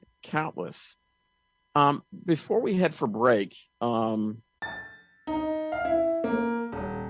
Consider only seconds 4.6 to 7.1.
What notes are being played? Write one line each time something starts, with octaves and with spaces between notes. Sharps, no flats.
A6
D#4
F5
E4
A#3
D#1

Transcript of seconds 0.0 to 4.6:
countless. Um, before we head for break, um,